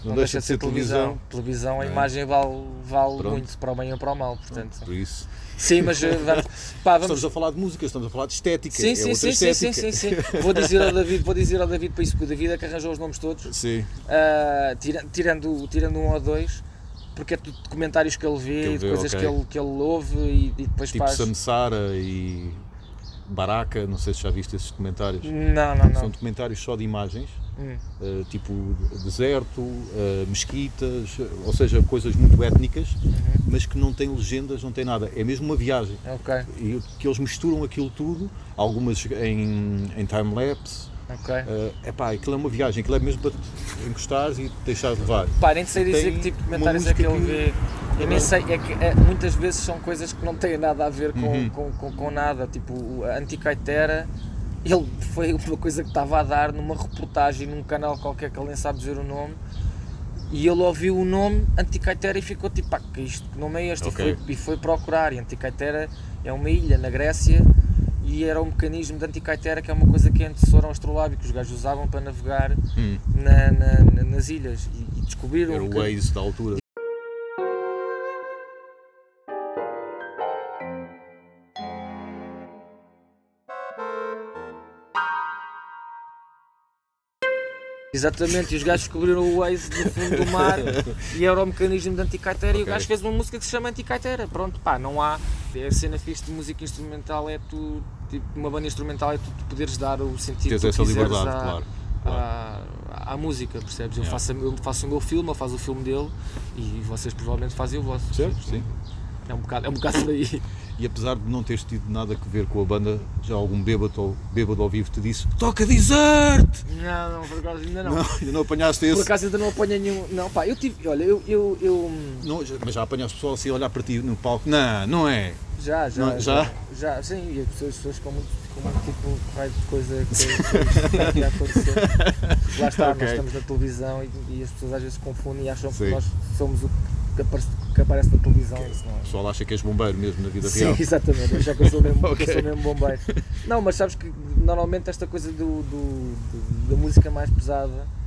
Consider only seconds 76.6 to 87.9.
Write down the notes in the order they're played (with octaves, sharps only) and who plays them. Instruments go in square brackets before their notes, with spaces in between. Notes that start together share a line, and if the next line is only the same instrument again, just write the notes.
[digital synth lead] A#4
[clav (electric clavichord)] F#4 [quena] C5
[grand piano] D#4 G4 G#4 D5 G#5
F4 G#4 A#4 B4 D5 F5
G6
A4 A#4 C5 D#5 F#5 G5
F2 C4 B6 D7
[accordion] F2 [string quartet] G#3 [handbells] F#5
[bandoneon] C5 C#5 E5 F#5
A3 A4 A#4 C5
E2 A#4 A5
[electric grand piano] A#5 B5 C#6 D#6 F6 G6
[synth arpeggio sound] C5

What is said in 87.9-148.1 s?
Exatamente, e os gajos descobriram o Waze no fundo do mar e era o mecanismo de anticaitera e o gajo fez uma música que se chama Anticaitera. Pronto, pá, não há. A cena fixe de música instrumental é tu, tipo, uma banda instrumental é tu, tu poderes dar o sentido Tens que essa liberdade, à, claro. à, à música, percebes? Eu, Yeah. faço, eu faço o meu filme, eu faço o filme dele e vocês provavelmente fazem o vosso. Certo, sim. É um bocado, é um bocado por aí. E apesar de não teres tido nada a ver com a banda, já algum bêbado, ou bêbado ao vivo te disse Toca Desert! Não, não, por acaso ainda não. Não, ainda não apanhaste Por esse? acaso ainda não apanhei nenhum. Não, pá, eu tive. Olha, eu. eu, eu Não, já- mas já apanhaste pessoal assim a olhar para ti no palco? Não, não é. Já, já. Não, já? Já, sim, e as pessoas, as pessoas ficam muito, muito tipo, raio de coisa que, que. Porque Lá está, Ok. nós estamos na televisão e, e as pessoas às vezes confundem e acham Sim. que nós somos o que aparece, que aparece na televisão. Isso não é. O pessoal acha que és bombeiro mesmo na vida Sim, real. exatamente, achar que eu sou mesmo, que Ok. eu sou mesmo bombeiro. Não, mas sabes que normalmente esta coisa do, do- do- da música mais pesada,